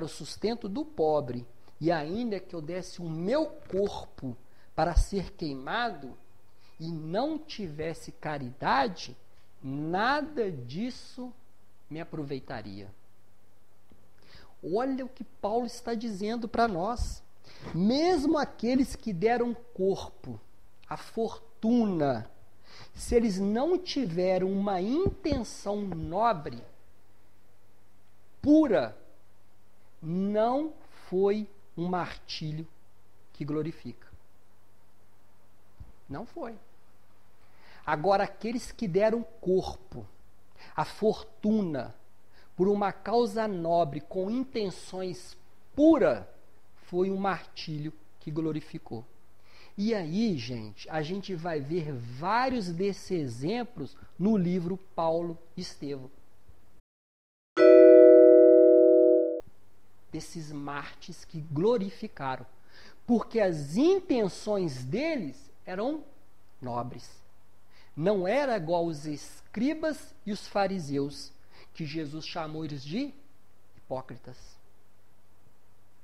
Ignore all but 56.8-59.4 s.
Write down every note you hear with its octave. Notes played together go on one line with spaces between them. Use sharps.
E4 F#4 B4 D5 D#5